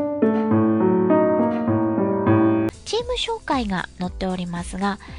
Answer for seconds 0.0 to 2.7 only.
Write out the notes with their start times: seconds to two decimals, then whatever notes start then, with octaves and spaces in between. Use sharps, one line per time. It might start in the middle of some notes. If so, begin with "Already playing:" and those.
Already playing: D4
0.22 A3
0.51 A2
0.80 F#3
1.10 D#4
1.39 A#3
1.67 A2
1.98 G3
2.26 A2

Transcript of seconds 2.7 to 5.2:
チーム紹介が載っておりますが、